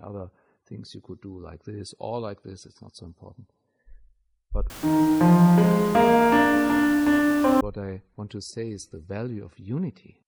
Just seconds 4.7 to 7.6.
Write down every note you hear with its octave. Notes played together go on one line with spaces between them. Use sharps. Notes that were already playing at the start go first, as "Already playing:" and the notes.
D#3
F3
G#3
A#3
D4
D4
D4
C4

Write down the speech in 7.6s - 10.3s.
what I want to say is the value of unity